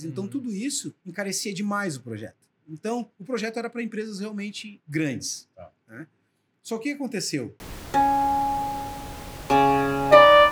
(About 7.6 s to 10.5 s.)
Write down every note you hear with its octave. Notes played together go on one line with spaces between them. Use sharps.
C#4
C#3 C#5 D5
D#4 D5 F#5 B5